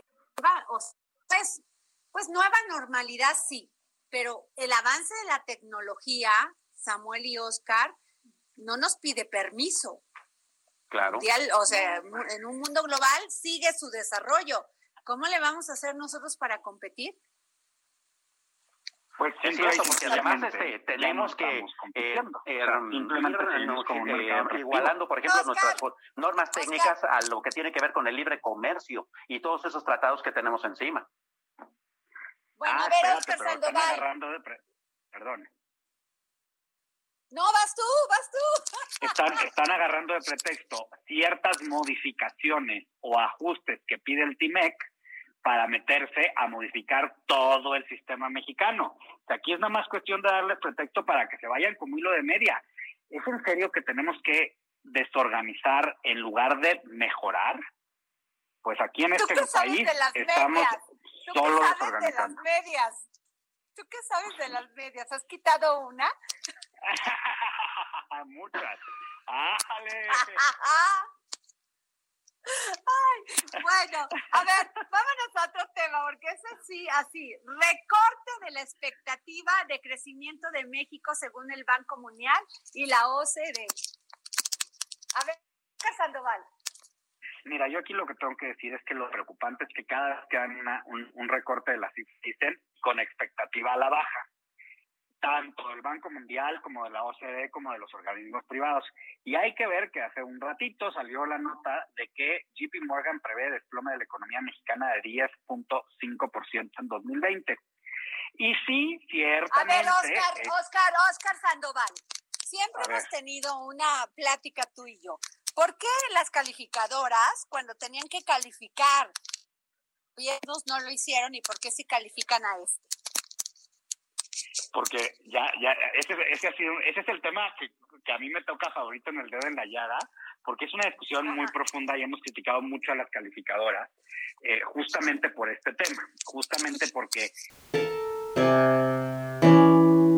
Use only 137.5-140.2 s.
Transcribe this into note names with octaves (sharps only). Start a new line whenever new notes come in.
A4 A#4 A5
C3 D5 G#5
E3 C#4 D5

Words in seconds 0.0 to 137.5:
va, o, pues pues nueva normalidad sí, pero el avance de la tecnología, Samuel y Oscar, no nos pide permiso. Claro. o sea, en un mundo global sigue su desarrollo. ¿Cómo le vamos a hacer nosotros para competir? Pues sí, porque además este, tenemos que eh, eh, igualando, por ejemplo, nuestras normas técnicas a lo que tiene que ver con el libre comercio y todos esos tratados que tenemos encima. Bueno, ah, a ver, Oscar Sandoval. Perdón. No, vas tú, vas tú. Están, están agarrando de pretexto ciertas modificaciones o ajustes que pide el TIMEC para meterse a modificar todo el sistema mexicano. O sea, aquí es nada más cuestión de darle pretexto para que se vayan como hilo de media. ¿Es en serio que tenemos que desorganizar en lugar de mejorar? Pues aquí en este país estamos, ¿Tú qué sabes de las medias? ¿Tú qué sabes de las medias? ¿Has quitado una? Muchas. ¡Ájale! Ay, bueno, a ver, vámonos a otro tema, porque es así, así, recorte de la expectativa de crecimiento de México según el Banco Mundial y la OCDE. A ver, Sandoval. Mira, yo aquí lo que tengo que decir es que lo preocupante es que cada vez que dan un, recorte de la dicen con expectativa a la baja, tanto del Banco Mundial como de la OCDE como de los organismos privados. Y hay que ver que hace un ratito salió la nota de que JP Morgan prevé desplome de la economía mexicana de 10.5% en 2020. Y sí, ciertamente... A ver, Oscar, Oscar, Oscar Sandoval, siempre hemos tenido una plática tú y yo. ¿Por qué las calificadoras, cuando tenían que calificar, gobiernos no lo hicieron y por qué sí califican a este? Porque ya, ya, ese, ese, ha sido, ese es el tema que, a mí me toca favorito en el dedo en la llaga, porque es una discusión muy profunda y hemos criticado mucho a las calificadoras eh, justamente por este tema, justamente porque,